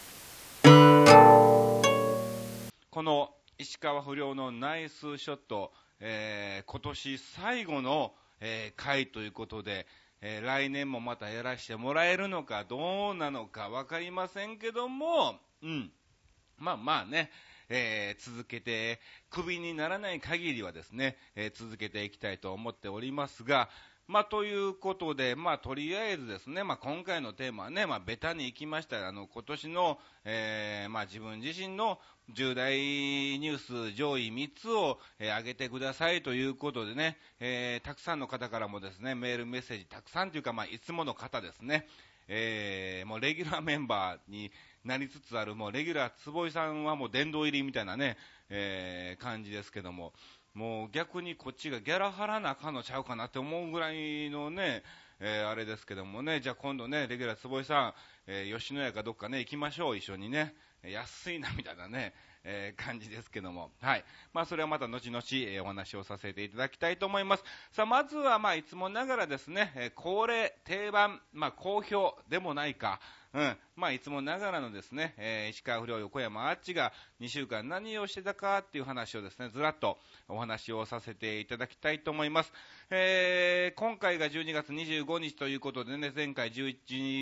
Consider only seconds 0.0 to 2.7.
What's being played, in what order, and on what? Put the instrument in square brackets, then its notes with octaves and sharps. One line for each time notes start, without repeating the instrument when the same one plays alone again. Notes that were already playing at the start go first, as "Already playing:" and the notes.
[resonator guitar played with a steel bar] D3 B4
[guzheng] A#2 G3 A4
C#5